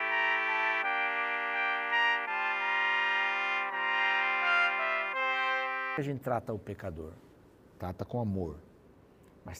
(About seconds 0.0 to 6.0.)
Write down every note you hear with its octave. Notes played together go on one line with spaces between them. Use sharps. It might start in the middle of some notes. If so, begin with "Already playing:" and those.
Already playing: A3 E4 G4
A#5
A5
A#3 D4 G4 G5
G5
A#5
G3 C4 F4 A5
A#5
G3 C4 F4 A#5
F5
E5
C4 G4 C5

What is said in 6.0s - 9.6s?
a gente trata o pecador? Trata com amor, mas